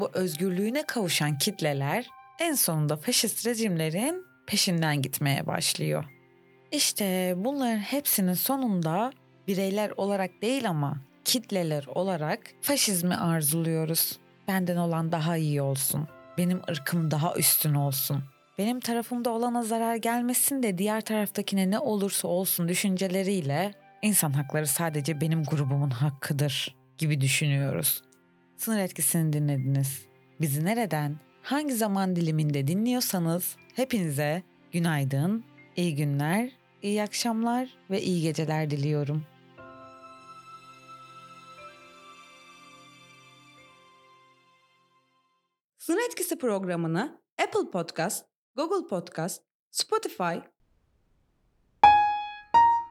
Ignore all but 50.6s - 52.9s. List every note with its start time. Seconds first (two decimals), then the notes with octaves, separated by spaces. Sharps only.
51.83 G#5
52.54 A#5